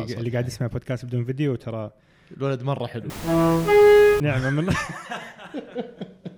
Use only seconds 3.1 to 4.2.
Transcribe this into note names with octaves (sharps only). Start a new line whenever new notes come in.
E3
G#4